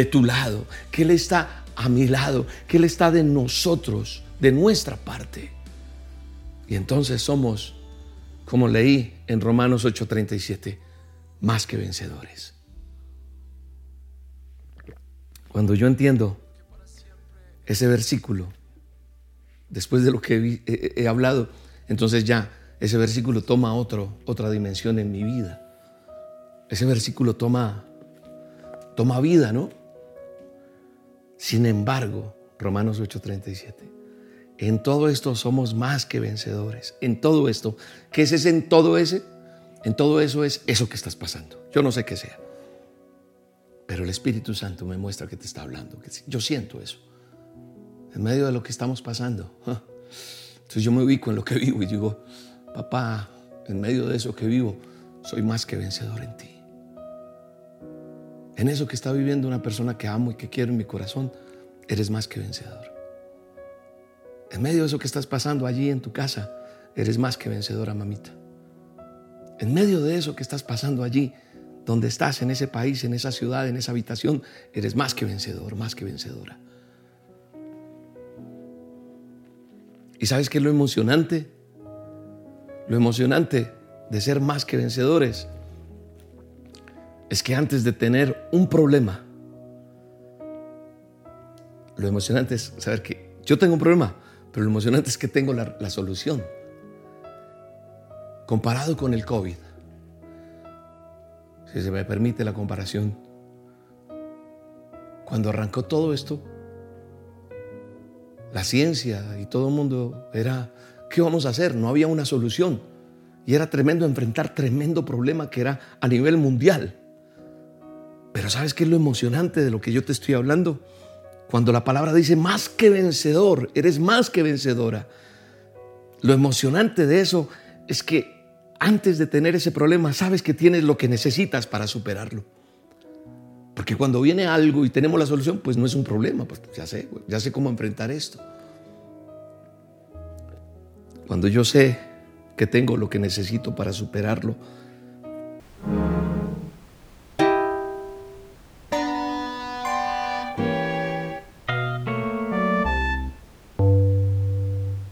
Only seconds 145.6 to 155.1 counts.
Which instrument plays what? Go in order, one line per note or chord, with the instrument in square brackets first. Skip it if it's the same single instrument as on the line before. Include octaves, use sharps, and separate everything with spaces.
[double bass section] D2 D#3 F3 G#3
[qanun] E4 G4 D#5
[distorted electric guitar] B3 [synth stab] D4 A#5
[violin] D5 G5 [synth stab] C6
[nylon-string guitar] E3 A#3 C#4 [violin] G4 C#5
[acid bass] B2 [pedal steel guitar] D#5 F5
[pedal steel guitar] A3 A#3 C#5
[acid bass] F#3 [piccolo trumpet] D5
[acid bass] C2 [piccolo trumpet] A5
[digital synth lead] G2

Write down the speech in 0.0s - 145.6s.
tu lado, que Él está a mi lado, que Él está de nosotros, de nuestra parte. Y entonces somos, como leí en Romanos 8:37, más que vencedores. Cuando yo entiendo ese versículo, después de lo que he, hablado, entonces ya ese versículo toma otro, otra dimensión en mi vida. Ese versículo toma, toma vida, ¿no? Sin embargo, Romanos 8:37, en todo esto somos más que vencedores. En todo esto, ¿qué es ese en todo ese? En todo eso es eso que estás pasando. Yo no sé qué sea. Pero el Espíritu Santo me muestra que te está hablando. Yo siento eso. En medio de lo que estamos pasando. Entonces yo me ubico en lo que vivo y digo, papá, en medio de eso que vivo, soy más que vencedor en ti en eso que está viviendo una persona que amo y que quiero en mi corazón, eres más que vencedor. En medio de eso que estás pasando allí en tu casa, eres más que vencedora, mamita. En medio de eso que estás pasando allí, donde estás, en ese país, en esa ciudad, en esa habitación, eres más que vencedor, más que vencedora. ¿Y sabes qué es lo emocionante? Lo emocionante de ser más que vencedores es que antes de tener un problema, lo emocionante es saber que yo tengo un problema, pero lo emocionante es que tengo la, solución. Comparado con el COVID, si se me permite la comparación, cuando arrancó todo esto, la ciencia y todo el mundo era, ¿qué vamos a hacer? No había una solución. Y era tremendo enfrentar tremendo problema que era a nivel mundial. Pero ¿sabes qué es lo emocionante de lo que yo te estoy hablando? Cuando la palabra dice más que vencedor, eres más que vencedora. Lo emocionante de eso es que antes de tener ese problema, sabes que tienes lo que necesitas para superarlo. Porque cuando viene algo y tenemos la solución, pues no es un problema, pues ya sé, ya sé cómo enfrentar esto. Cuando yo sé que tengo lo que necesito para superarlo,